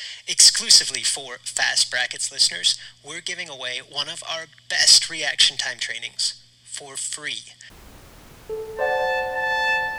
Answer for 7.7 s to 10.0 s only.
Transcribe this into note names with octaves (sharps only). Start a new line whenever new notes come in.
A4
C5 D5 F#5 A5
A5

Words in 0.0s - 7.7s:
Exclusively for Fast Brackets listeners, we're giving away one of our best reaction time trainings for free.